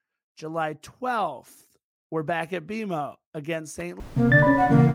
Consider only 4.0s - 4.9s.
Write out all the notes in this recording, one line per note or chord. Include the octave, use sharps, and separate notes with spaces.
C3 A#3
D3 D4 A6
C#4 B5
F#5
A#2 C#3 E3 A#3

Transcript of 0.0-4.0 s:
July 12th, we're back at BMO against St.